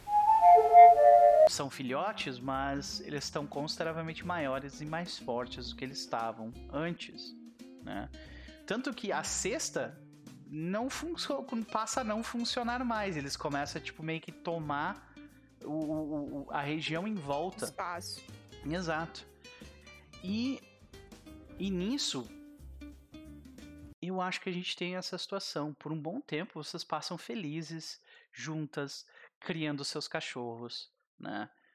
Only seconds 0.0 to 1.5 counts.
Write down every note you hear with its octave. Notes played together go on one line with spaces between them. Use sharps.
G#5
A5
F5
A4
F5
D5
F5
D#5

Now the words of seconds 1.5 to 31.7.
São filhotes, mas eles estão consideravelmente maiores e mais fortes do que eles estavam antes, né? Tanto que a cesta não passa a não funcionar mais. Eles começam a tipo meio que tomar o, o, a região em volta. Espaço. Exato. E, e nisso, eu acho que a gente tem essa situação. Por um bom tempo, vocês passam felizes, juntas, criando seus cachorros, né?